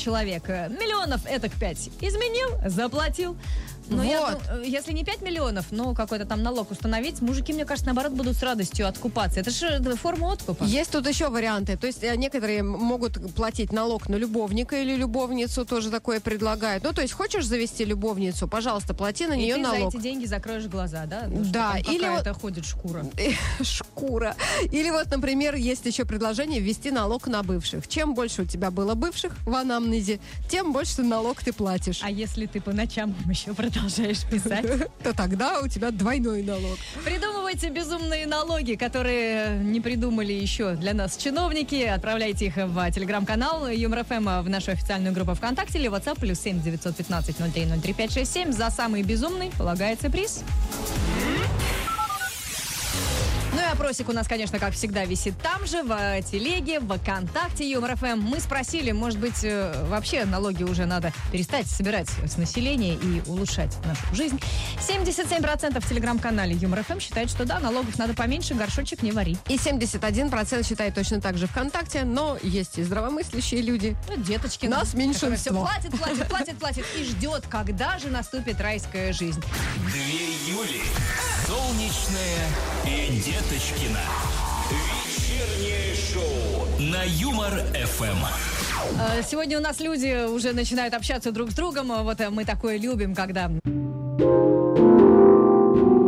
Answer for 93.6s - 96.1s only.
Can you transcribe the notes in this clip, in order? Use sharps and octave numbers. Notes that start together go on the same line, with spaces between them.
C3 D4
D#4 F4 G#4 A#4 C5
A3 B3 D#4 F4 A4 B4
C#4 E4 G4
G3 B3 F#4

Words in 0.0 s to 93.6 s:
человек. Э, Миллионов это к пять. Изменил, заплатил. Я Вот. дум- э, если не 5 миллионов, но какой-то там налог установить, мужики, мне кажется, наоборот, будут с радостью откупаться. Это же э, форма откупа. Есть тут еще варианты. То есть э, некоторые могут платить налог на любовника или любовницу, тоже такое предлагают. Ну, то есть хочешь завести любовницу, пожалуйста, плати на И нее ты налог. за эти деньги закроешь глаза, да? Ну, что Да, там или вот- какая-то ходит шкура. Шкура. Или вот, например, есть еще предложение ввести налог на бывших. Чем больше у тебя было бывших в анамнезе, тем больше налог ты платишь. А если ты по ночам еще продолжаешь писать? То тогда у тебя двойной налог. Придумывайте безумные налоги, которые не придумали еще для нас чиновники. Отправляйте их в телеграм-канал Юмор ФМ в нашу официальную группу ВКонтакте или WhatsApp плюс 7 915 03 03 567. За самый безумный полагается приз. Опросик у нас, конечно, как всегда, висит там же, в телеге, в ВКонтакте Юмор ФМ. Мы спросили, может быть, э, вообще налоги уже надо перестать собирать с населения и улучшать нашу жизнь. 77% в телеграм-канале Юмор ФМ считают, что да, налогов надо поменьше, горшочек не вари. И 71% считает точно так же ВКонтакте, но есть и здравомыслящие люди. Ну, деточки. Нас меньшинство. все платит, платит, платит, платит и ждет, когда же наступит райская жизнь. Две Юли. Солнечная и Деточкина. Вечернее шоу на Юмор ФМ. Э, Сегодня у нас люди уже начинают общаться друг с другом. Э, Вот э, мы такое любим, когда